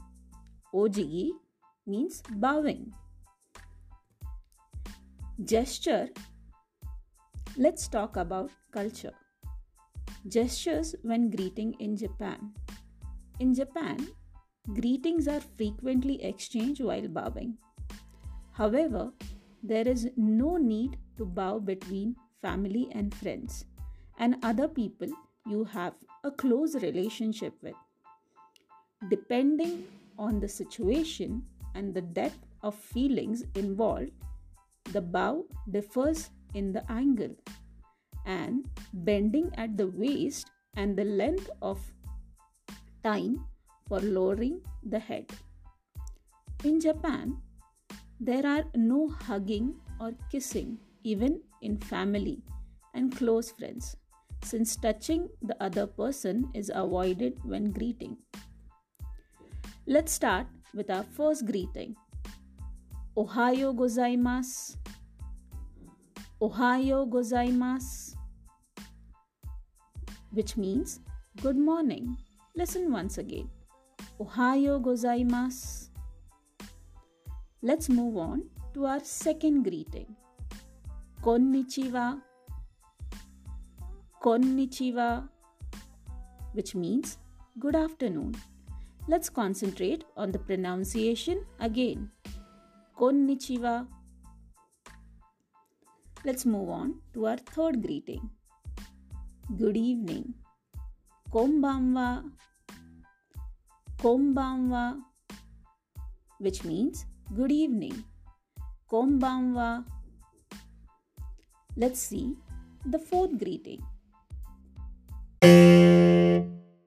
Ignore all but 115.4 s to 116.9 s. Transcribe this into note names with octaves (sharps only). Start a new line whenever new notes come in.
F2 F3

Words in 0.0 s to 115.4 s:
Ojigi means bowing. Gesture. Let's talk about culture. Gestures when greeting in Japan. In Japan, greetings are frequently exchanged while bowing. However, there is no need to bow between family and friends and other people you have a close relationship with. Depending on the situation and the depth of feelings involved, the bow differs in the angle and bending at the waist and the length of time for lowering the head. In Japan, there are no hugging or kissing even in family and close friends, since touching the other person is avoided when greeting. Let's start with our first greeting. Ohayo gozaimasu. Ohayo gozaimasu. Which means good morning. Listen once again. Ohayo gozaimasu. Let's move on to our second greeting. Konnichiwa. Konnichiwa. Which means good afternoon. Let's concentrate on the pronunciation again. Konnichiwa. Let's move on to our third greeting. Good evening. Konbanwa. Konbanwa. Which means good evening. Konbanwa. Let's see the fourth greeting.